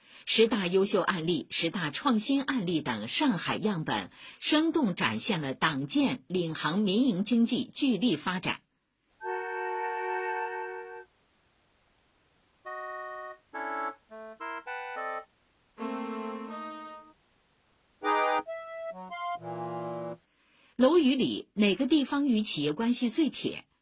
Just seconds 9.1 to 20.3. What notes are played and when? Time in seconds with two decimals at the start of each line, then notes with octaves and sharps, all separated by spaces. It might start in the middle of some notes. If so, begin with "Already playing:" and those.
9.22 F#4 A#4 A5 G6
12.66 F#4 D#5
13.54 C#4 D4 E4 A4 C#5
14.11 A3
14.41 E4 A#4 C6 E6
14.67 B4 F#5 G5 A5
14.96 C4 A4 D5 D#5
15.78 A3 A#3 C4
16.49 D#4
18.04 D#4 G#4 B4 G5 A#5 D6
18.48 E5
18.92 F#3
19.11 F5 C6
19.38 A#2 E3